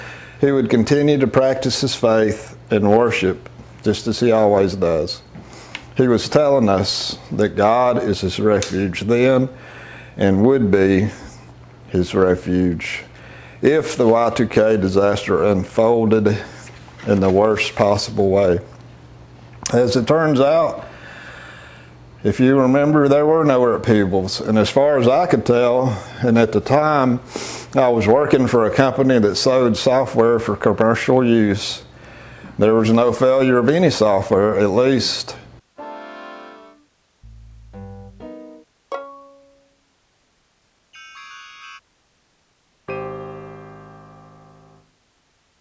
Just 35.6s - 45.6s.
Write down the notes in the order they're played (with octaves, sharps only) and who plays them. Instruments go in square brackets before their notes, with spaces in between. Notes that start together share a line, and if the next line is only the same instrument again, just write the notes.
[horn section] G3 A3 [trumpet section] C4 F4 [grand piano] D4 [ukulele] A4 A#4 A5
[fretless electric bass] A1
[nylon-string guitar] G2
[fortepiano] B3 D#4 [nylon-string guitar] A#4
[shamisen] C#4 C#5
[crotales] E6 G6 C#7 D#7 F7 F#7
C#6 D#6 E6 G#6 C7 D7
C#6 D#6 F#6 G6 F7
D#6 E6 G6 D#7 E7 F#7
[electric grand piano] G#1 G4 C5 D#7